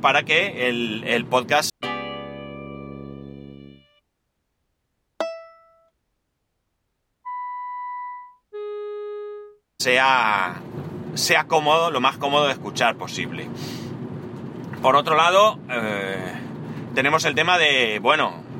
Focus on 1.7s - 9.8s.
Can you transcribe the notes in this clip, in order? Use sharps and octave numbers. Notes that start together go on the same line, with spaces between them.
C#2 B3 G4 G#4 D5
E5
B5
G#4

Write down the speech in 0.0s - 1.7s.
para que el, podcast